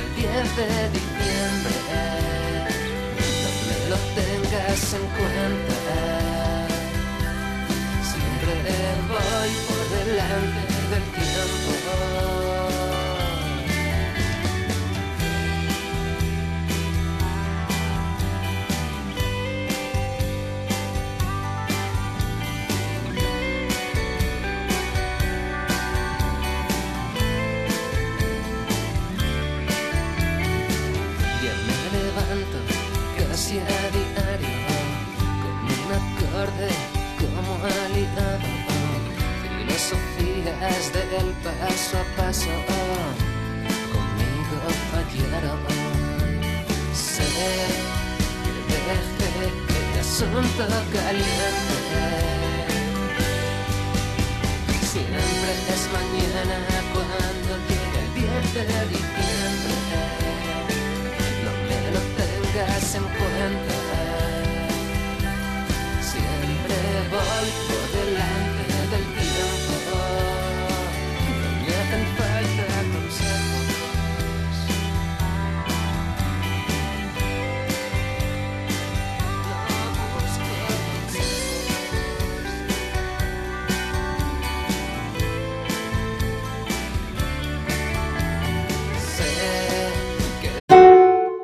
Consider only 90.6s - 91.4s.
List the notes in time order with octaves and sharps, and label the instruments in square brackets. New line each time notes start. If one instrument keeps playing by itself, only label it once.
[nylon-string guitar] F4 F#4 A4 F#5